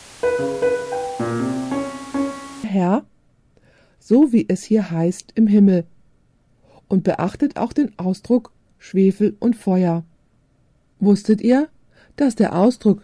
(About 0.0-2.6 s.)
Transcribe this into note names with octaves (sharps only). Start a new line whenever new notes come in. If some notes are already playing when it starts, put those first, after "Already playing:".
B4
C#3
B4
G5
A#2
C3
C#4
C#4